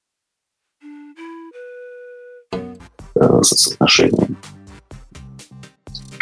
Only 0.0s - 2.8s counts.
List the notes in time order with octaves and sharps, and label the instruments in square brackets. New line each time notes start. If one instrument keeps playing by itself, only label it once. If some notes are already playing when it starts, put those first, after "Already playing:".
[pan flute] D4
E4
B4
[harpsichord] F#2 [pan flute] B3